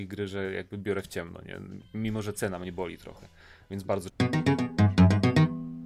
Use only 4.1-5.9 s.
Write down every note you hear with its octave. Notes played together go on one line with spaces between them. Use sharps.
B2
D#3
C#3
B2
G#2
F#2
G#2
B2
D#3